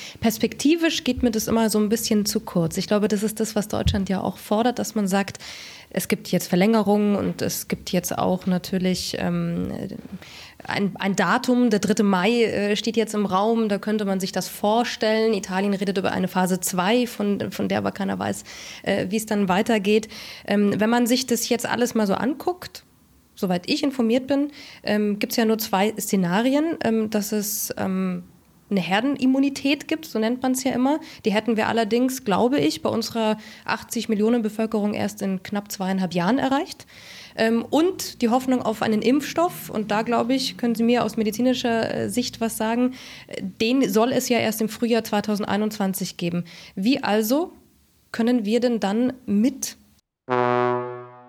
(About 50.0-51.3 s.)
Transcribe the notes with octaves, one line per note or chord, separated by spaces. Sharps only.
B2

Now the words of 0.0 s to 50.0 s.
Perspektivisch geht mir das immer so ein bisschen zu kurz. Ich glaube, das ist das, was Deutschland ja auch fordert, dass man sagt, es gibt jetzt Verlängerungen und es gibt jetzt auch natürlich ähm, ein, ein, Datum, der 3. Mai äh, steht jetzt im Raum, da könnte man sich das vorstellen. Italien redet über eine Phase 2, von, von der aber keiner weiß, äh, wie es dann weitergeht. Ähm, wenn man sich das jetzt alles mal so anguckt, soweit ich informiert bin, ähm, gibt es ja nur zwei Szenarien, ähm, dass es ähm, eine Herdenimmunität gibt, so nennt man es ja immer. Die hätten wir allerdings, glaube ich, bei unserer 80 Millionen Bevölkerung erst in knapp zweieinhalb Jahren erreicht. Ähm, und die Hoffnung auf einen Impfstoff, und da glaube ich, können Sie mir aus medizinischer äh, Sicht was sagen, den soll es ja erst im Frühjahr 2021 geben. Wie also können wir denn dann mit